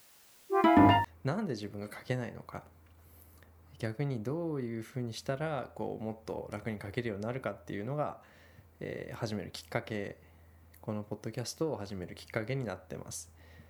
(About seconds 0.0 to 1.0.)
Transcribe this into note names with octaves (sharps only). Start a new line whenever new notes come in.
F4 G4
E4 F5 G#5 B5
G#1 F#2 D#3 D4
A#5 A6 F7